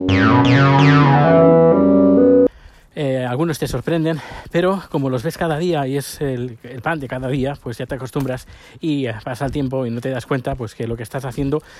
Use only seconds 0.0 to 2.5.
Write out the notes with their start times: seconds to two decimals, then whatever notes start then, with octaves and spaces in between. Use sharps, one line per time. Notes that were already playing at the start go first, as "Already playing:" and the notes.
Already playing: F#2
0.09 G2
0.23 A2
0.31 B2
0.45 B2
0.55 C#3
0.78 F#2 D3
1.01 E2 C#3
1.14 D3
1.24 F#2 E3
1.37 F#2
1.48 E2
1.71 F#2 G3
2.17 B3